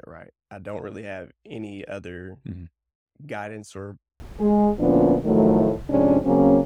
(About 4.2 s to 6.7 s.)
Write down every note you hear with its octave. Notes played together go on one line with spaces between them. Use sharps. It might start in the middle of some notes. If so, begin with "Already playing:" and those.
G#3 G#4
D2 A#2 F3 B3 C#4 D4
A2 D#3 F3 F#3 A3
F2 G#2 C3 C#4 D4
C#3 F#3 A#3 C4 C#4